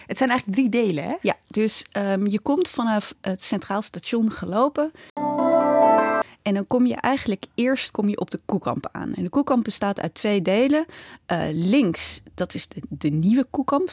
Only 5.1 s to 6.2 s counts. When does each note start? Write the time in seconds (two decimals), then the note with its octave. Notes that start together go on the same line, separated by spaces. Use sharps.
5.17 C3 G3 D4
5.38 C4 E4
5.52 E4
5.60 D4 G4
5.81 A2 A3 E4 A4
5.98 G4 C5